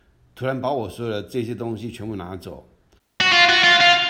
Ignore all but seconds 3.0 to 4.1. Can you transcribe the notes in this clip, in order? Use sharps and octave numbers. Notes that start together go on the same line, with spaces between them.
F#4
F4
F#4
F4
F4